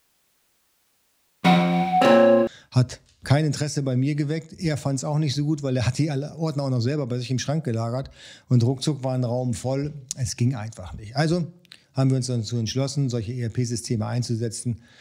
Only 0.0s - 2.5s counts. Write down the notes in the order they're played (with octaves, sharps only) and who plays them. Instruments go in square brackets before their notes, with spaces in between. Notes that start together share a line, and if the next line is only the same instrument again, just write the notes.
[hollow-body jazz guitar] F2 [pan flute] F#5
[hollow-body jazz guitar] A#2 C4 [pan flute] C#5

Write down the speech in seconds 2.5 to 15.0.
Hat kein Interesse bei mir geweckt. Er fand es auch nicht so gut, weil er hat die Ordner auch noch selber bei sich im Schrank gelagert und ruckzuck war ein Raum voll. Es ging einfach nicht. Also haben wir uns dazu entschlossen, solche ERP-Systeme einzusetzen.